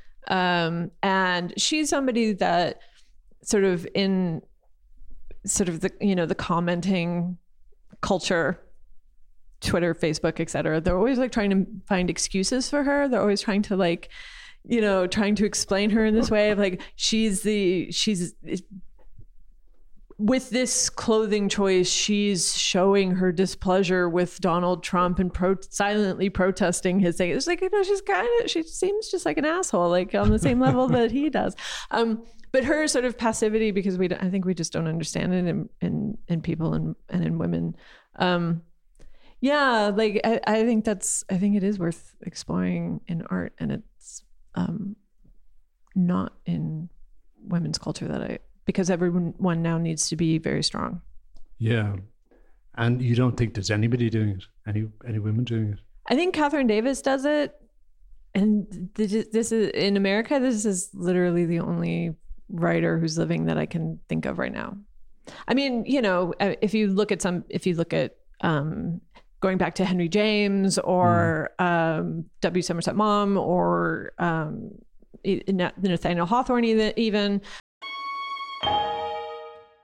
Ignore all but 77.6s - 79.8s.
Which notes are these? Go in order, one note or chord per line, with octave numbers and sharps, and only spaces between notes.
C#6
A#4 D#5 G#5 G7